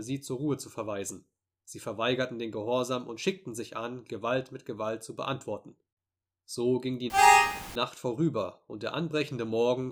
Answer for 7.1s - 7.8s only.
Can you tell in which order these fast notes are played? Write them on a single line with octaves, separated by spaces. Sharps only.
G4 G#4 A#5